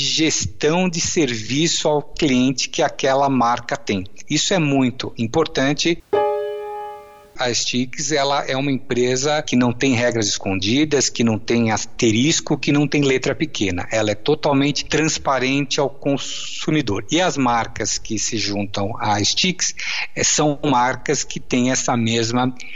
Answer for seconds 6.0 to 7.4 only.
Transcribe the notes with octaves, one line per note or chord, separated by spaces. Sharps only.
G#4 D5 G#5